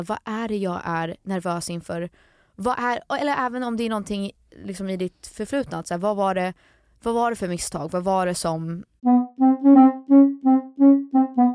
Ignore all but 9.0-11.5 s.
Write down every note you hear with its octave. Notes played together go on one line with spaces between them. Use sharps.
B3
C4
C#4
C4
C#4
C4
C#4
C4
B3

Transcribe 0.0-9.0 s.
Vad är det jag är nervös inför? Vad är, eller även om det är någonting liksom i ditt förflutna, så här, vad, var det, vad var det för misstag? Vad var det som